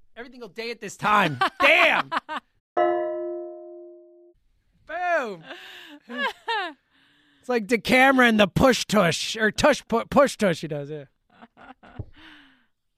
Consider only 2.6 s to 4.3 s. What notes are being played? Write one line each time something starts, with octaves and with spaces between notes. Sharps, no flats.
F4 A#4 D#5 F5 C6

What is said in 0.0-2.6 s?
Every single day at this time. Damn.